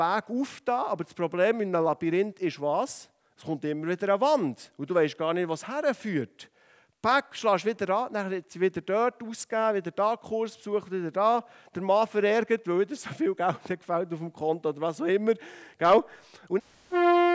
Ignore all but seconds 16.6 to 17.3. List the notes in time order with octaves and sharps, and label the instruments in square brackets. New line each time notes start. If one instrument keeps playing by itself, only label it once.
[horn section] F4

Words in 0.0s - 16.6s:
Weg aufgetan, aber das Problem in einem Labyrinth ist was? Es kommt immer wieder eine Wand und du weißt gar nicht, was herführt. Pack, schlägst wieder an, dann hat sie wieder dort ausgegeben, wieder da Kurs besucht, wieder da. Der Mann verärgert, weil wieder so viel Geld gefällt auf dem Konto oder was auch immer. Und